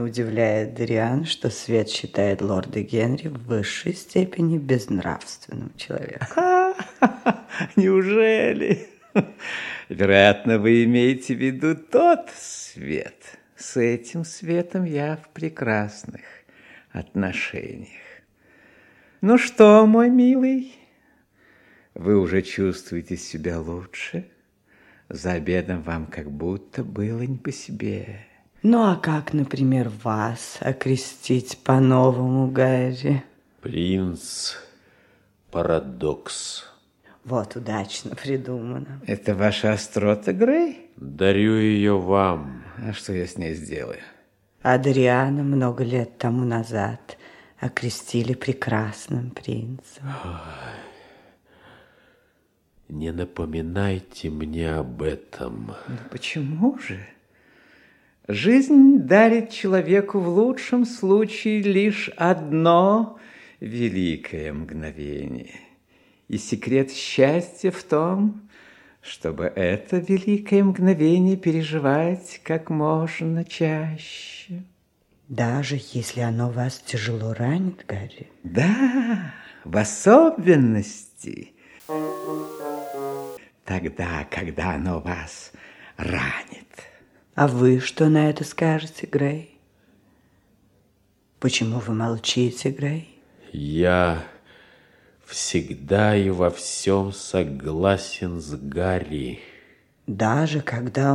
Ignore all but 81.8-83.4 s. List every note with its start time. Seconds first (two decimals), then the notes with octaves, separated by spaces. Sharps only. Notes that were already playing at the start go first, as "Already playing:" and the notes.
81.89 D#3 D5
82.08 F#4
82.24 D#3 G4
82.42 A#4
82.60 D3 C#5
82.77 F5
82.94 C#3 G#4
83.12 B4